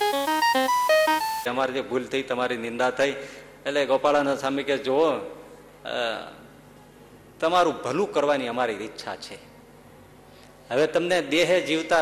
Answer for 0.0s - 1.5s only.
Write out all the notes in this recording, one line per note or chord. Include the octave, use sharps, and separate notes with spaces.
G#4
C#4
D#4
A#5
C4
B5
D#5
D#4
A5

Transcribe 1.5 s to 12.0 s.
અમારી જે ભૂલ થઈ, તમારી નિંદા થઈ. એટલે ગોપાળાના સ્વામી કે, જુઓ તમારું ભલું કરવાની અમારી ઈચ્છા છે. હવે તમને દેહે જીવતા